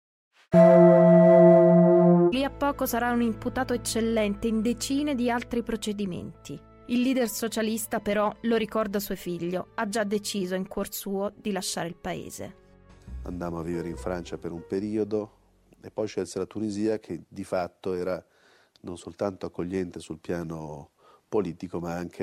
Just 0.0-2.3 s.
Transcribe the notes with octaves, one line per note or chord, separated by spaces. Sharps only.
F3 E5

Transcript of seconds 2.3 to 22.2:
lì a poco sarà un imputato eccellente in decine di altri procedimenti. Il leader socialista però, lo ricorda suo figlio, ha già deciso in cuor suo di lasciare il paese. Andammo a vivere in Francia per un periodo e poi scelse la Tunisia che di fatto era non soltanto accogliente sul piano politico ma anche